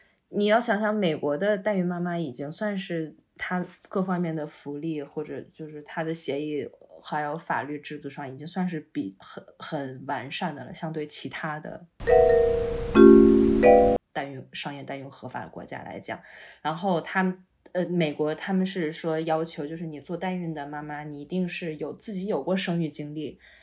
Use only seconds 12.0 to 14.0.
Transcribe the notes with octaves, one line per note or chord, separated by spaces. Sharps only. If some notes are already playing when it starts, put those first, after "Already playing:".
A#4 B4 E5 F#5
A#4
A3 C#4 F4 G4
B4 D5 D#5 F5 G5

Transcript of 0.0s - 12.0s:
你要想想，美国的代孕妈妈已经算是他各方面的福利或者就是他的协议。还有法律制度上已经算是比很很完善的了，相对其他的